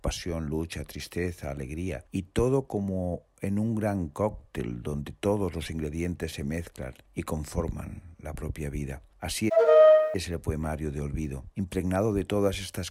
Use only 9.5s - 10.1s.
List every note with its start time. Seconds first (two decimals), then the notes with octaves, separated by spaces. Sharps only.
9.51 E5
9.58 A#4
9.66 D#5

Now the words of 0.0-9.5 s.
pasión, lucha, tristeza, alegría, y todo como en un gran cóctel donde todos los ingredientes se mezclan y conforman la propia vida. Así